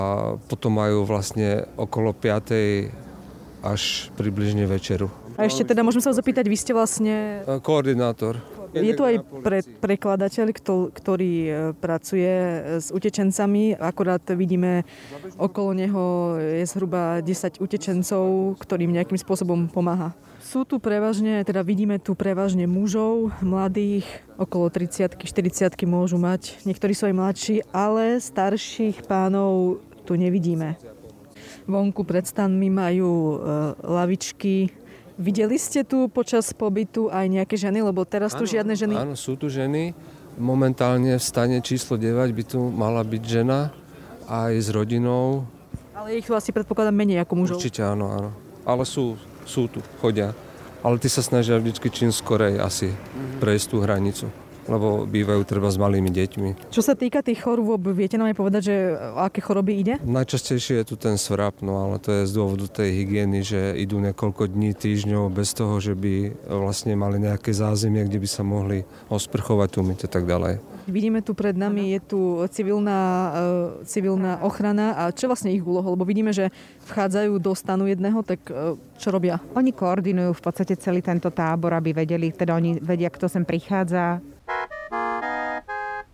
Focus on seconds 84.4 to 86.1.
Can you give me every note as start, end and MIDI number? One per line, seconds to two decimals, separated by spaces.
84.48 84.64 66
84.48 84.64 70
84.48 84.64 71
84.48 84.64 76
84.48 84.64 80
84.48 84.64 84
84.71 84.87 74
84.71 84.87 75
84.91 85.20 58
84.91 85.20 65
84.91 85.20 68
85.21 85.58 59
85.21 85.58 63
85.21 85.58 75
85.21 85.58 77
85.21 85.58 80
85.68 86.00 68
85.68 86.00 72
85.68 86.00 80